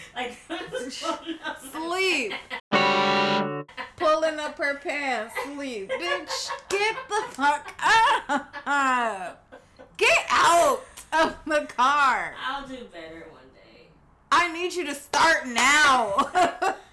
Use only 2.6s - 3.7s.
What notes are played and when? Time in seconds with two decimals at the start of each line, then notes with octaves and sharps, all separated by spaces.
2.73 D3 G3 G#3 F#4 C#5 B5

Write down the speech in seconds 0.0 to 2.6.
As I'm like, like Sleep.